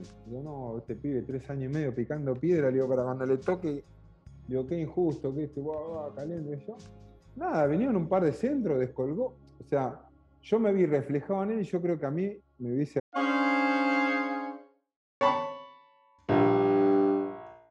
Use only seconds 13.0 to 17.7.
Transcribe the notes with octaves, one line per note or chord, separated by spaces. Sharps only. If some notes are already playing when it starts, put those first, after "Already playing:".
C#4 D4 G#4 C5 F5
C#5 A5 B5
A#1 G2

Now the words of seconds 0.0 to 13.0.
ir? Le digo, no, este pibe, tres años y medio picando piedra, le digo, para cuando le toque, le digo, qué injusto, que este, va, caliente. Y yo, nada, vinieron un par de centros, descolgó. O sea, yo me vi reflejado en él y yo creo que a mí me hubiese